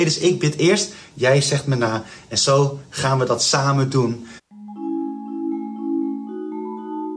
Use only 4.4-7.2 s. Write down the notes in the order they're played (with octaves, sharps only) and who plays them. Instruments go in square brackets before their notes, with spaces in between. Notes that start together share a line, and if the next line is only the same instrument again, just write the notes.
[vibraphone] G#3
G#5
C#4 E4
G#5
A3
C#4 E4
A3 G#5
C#4 E4
A3
D#4 F#4
A3 A5
B5
D#4 F#4 A5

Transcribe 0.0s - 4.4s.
Dus ik bid eerst, jij zegt me na. En zo gaan we dat samen doen.